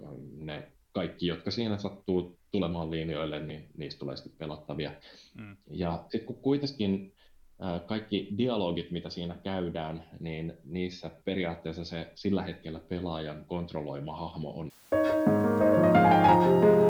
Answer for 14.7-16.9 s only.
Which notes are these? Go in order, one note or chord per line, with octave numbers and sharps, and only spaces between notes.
D#4 C#5
D#4
G#2
A#3
D#4 C5
F3 C#5
D#5
G#2 F5
G#5
D#4 G5
G#5
F3 A#5
C3
G#3